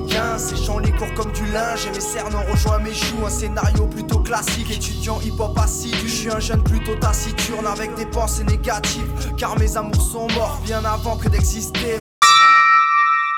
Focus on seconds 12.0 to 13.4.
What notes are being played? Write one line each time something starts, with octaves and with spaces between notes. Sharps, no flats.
D6 E6 A#6